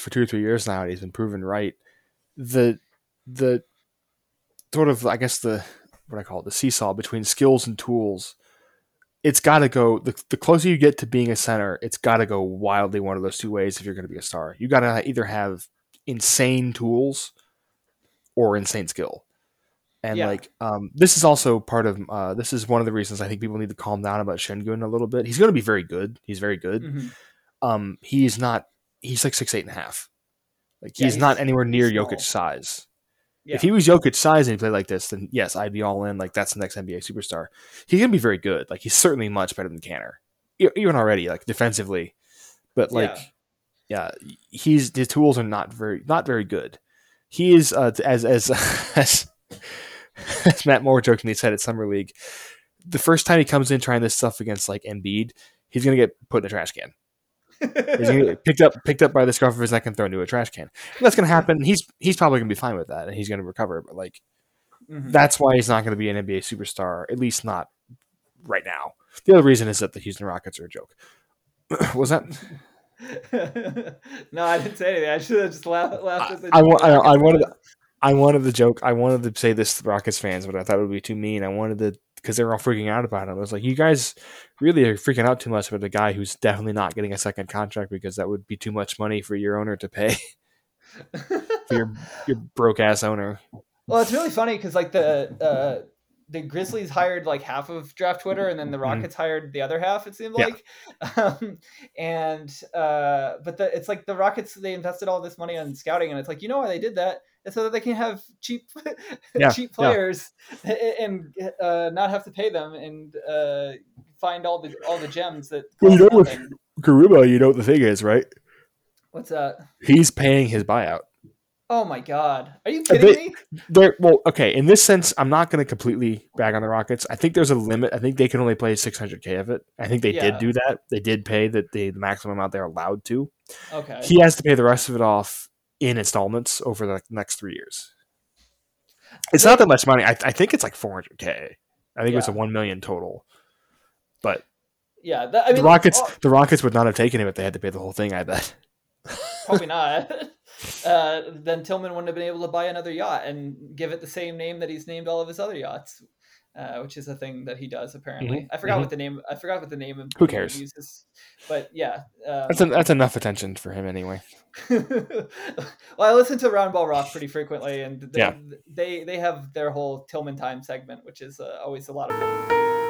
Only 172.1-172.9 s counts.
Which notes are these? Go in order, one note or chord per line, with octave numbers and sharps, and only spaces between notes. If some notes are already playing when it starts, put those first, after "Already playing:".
Already playing: A2 A4 A#4
A4
A#4